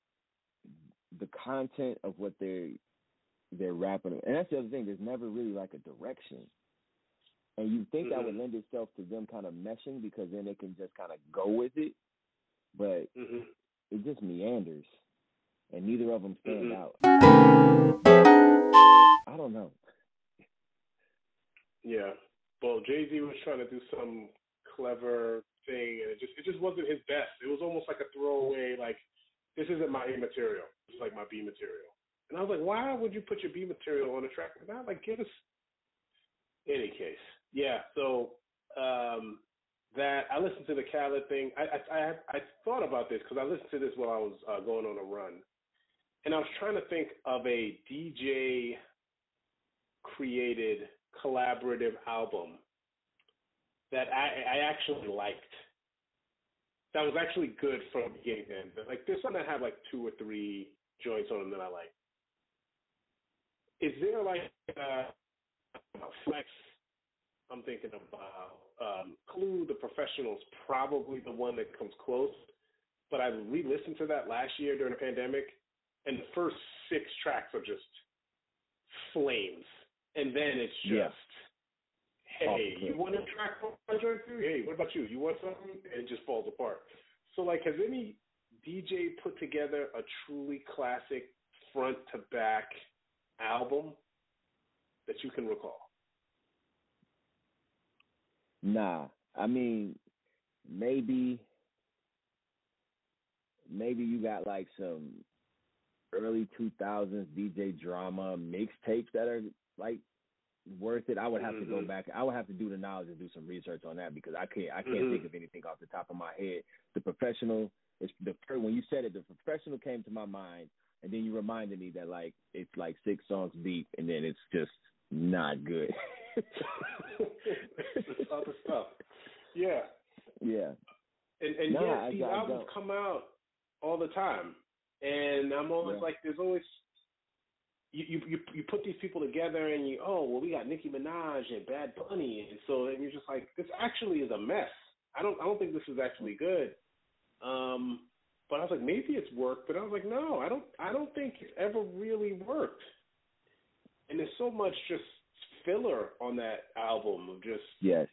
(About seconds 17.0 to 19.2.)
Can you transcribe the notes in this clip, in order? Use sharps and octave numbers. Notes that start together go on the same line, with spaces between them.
C#4 F#4
C3 D#3 A3 A#3 B4
F3 C4 G4 G#4 B4 C#5 E5
D4 D#4 F#5
A5 C6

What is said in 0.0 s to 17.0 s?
the content of what they're they're rapping, and that's the other thing. There's never really like a direction, and you think mm-hmm. that would lend itself to them kind of meshing because then they can just kind of go with it, but mm-hmm. it just meanders, and neither of them stand mm-hmm. out.